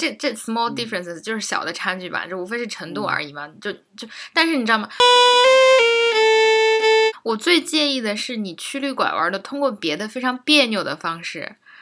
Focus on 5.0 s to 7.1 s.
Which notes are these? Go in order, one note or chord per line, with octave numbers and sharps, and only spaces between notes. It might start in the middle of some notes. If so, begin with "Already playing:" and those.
Already playing: B4
C5
A#4
A4
A4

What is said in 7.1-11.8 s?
我最介意的是你曲率拐弯的通过别的非常别扭的方式，